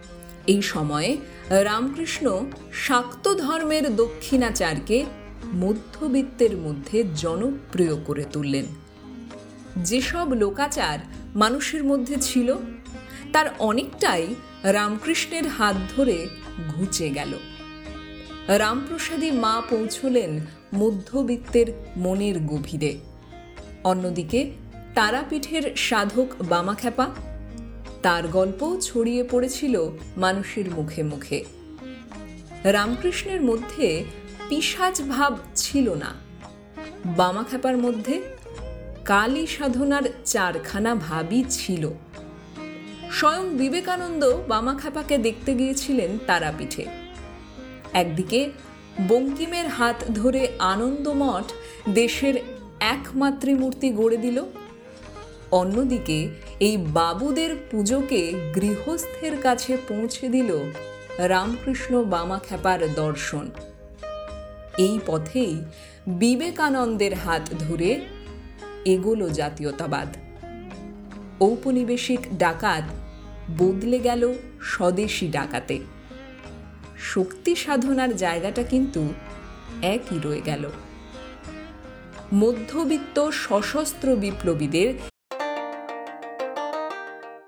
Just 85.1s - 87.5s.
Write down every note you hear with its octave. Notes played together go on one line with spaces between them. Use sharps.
C4
D#3 D4
A#3
D#3
A#3
D#3
A#3
D#3 C4
A#3 D4
D#3 D#4
A#3 G4
D#3
A#3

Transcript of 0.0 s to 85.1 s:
এই সময়ে রামকৃষ্ণ শাক্ত ধর্মের দক্ষিণাচারকে মধ্যবিত্তের মধ্যে জনপ্রিয় করে তুললেন। যেসব লোকাচার মানুষের মধ্যে ছিল, তার অনেকটাই রামকৃষ্ণের হাত ধরে ঘুচে গেল। রামপ্রসাদী মা পৌঁছলেন মধ্যবিত্তের মনের গভীরে। অন্যদিকে তারাপীঠের সাধক বামাখ্যাপা তার গল্পও ছড়িয়ে পড়েছিল মানুষের মুখে মুখে। রামকৃষ্ণের মধ্যে পিসাজ ভাব ছিল না। বামাখ্যাপার মধ্যে কালী সাধনার চারখানা ভাবই ছিল। স্বয়ং বিবেকানন্দ বামাখ্যাপাকে দেখতে গিয়েছিলেন তারাপীঠে। একদিকে বঙ্কিমের হাত ধরে আনন্দমঠ দেশের একমাত্রী মূর্তি গড়ে দিল, অন্যদিকে এই বাবুদের পুজোকে গৃহস্থের কাছে পৌঁছে দিল রামকৃষ্ণ বামাখ্যাপার দর্শন। এই পথেই বিবেকানন্দের হাত ধরে এগোলো জাতীয়তাবাদ। ঔপনিবেশিক ডাকাত বদলে গেল স্বদেশী ডাকাতে। শক্তি সাধনার জায়গাটা কিন্তু একই রয়ে গেল। মধ্যবিত্ত সশস্ত্র বিপ্লবীদের